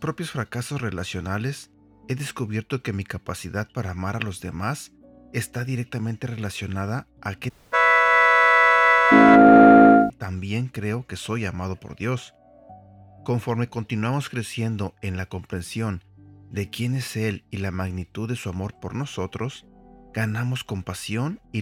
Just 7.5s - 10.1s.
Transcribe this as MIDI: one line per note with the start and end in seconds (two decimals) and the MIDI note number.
7.73 9.35 71
7.73 9.35 73
7.73 9.35 76
9.11 10.07 33
9.11 10.07 77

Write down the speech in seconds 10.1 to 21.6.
también creo que soy amado por Dios. Conforme continuamos creciendo en la comprensión de quién es Él y la magnitud de su amor por nosotros, ganamos compasión y